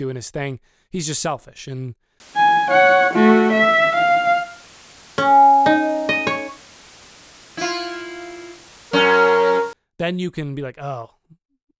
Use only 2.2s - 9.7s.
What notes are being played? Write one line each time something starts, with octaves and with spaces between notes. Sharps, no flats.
G#5
C#5 F#5
A3 F#4
E5
F5
C#4
D#4
D#5
C#5
E4 F4
F#2 C#4 A#4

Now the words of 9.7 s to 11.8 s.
then you can be like, oh,